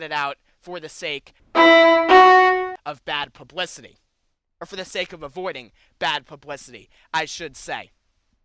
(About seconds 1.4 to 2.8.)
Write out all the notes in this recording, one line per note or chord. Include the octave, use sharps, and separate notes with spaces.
E4
F#4